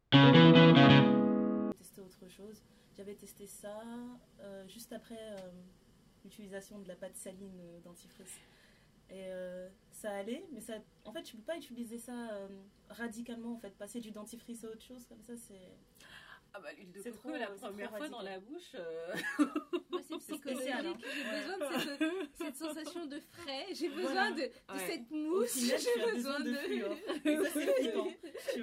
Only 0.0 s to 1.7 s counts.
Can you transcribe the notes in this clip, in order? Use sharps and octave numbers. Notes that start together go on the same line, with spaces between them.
C#3 C#4
B3
E3 B3
E4
E3 C#4
B3
C#3
G#3
C#3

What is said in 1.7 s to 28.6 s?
tester autre chose. J'avais testé ça euh, juste après euh, l'utilisation de la pâte saline dentifrice. Et euh, ça allait, mais ça, en fait, tu peux pas utiliser ça euh, radicalement. En fait, passer du dentifrice à autre chose comme ça, c'est. Ah bah l'huile de C'est coco, trop- la c'est trop première fois dans la bouche. euh, Moi, c'est psychologique. hein. J'ai besoin de cette, cette sensation de frais. J'ai besoin Voilà. de, de Ouais. cette mousse. J'ai besoin besoin de de. ça, c'est flippant. Tu